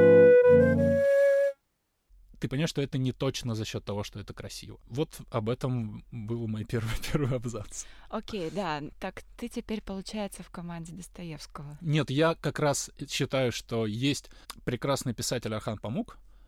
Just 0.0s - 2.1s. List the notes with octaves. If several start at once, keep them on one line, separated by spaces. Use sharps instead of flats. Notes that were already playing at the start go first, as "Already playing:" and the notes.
Already playing: G#2 F3 A3 C#4 F4 B4
F#2 D3 F3 A#3 B4
C5
C#5